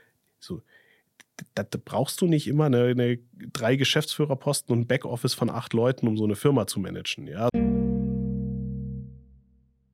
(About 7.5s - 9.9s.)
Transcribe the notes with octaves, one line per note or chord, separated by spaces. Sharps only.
C2 G3 A#3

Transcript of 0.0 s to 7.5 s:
so da, brauchst du nicht immer eine, eine, drei Geschäftsführerposten und ein Backoffice von acht Leuten, um so eine Firma zu managen, ja,